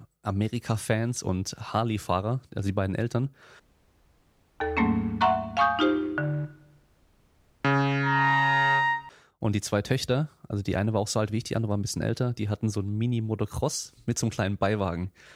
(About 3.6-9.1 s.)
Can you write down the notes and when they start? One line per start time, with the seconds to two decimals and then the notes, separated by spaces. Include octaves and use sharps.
4.60 D#2 A4
4.77 G#2 F#3 A3 A#3 C#4
5.21 E5 F#5 A#5 C6 C#6 F#6
5.57 F5 G#5 C#6 D#6 G6
5.79 D#4 F4 G4 C5
6.18 D3
7.64 C#3
8.06 A#5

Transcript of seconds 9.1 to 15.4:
Und die zwei Töchter, also die eine war auch so alt wie ich, die andere war ein bisschen älter, die hatten so ein Mini-Motocross mit so einem kleinen Beiwagen